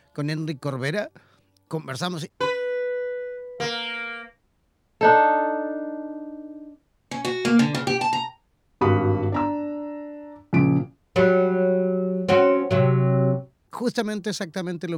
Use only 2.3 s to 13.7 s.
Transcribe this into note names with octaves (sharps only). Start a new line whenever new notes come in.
B4
A#3
D4 D#4 A4
C#4
F#4
A#3
D3
C#3
G4
A5
A#5
G#1 G2 F#4 F5 B5 D#6
D4 A#5 E6
A#1 C#3 D7
F#3 G3
C4 C#4 F#4
C3 F#3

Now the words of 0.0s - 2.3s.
con Enrique Corbera. Conversamos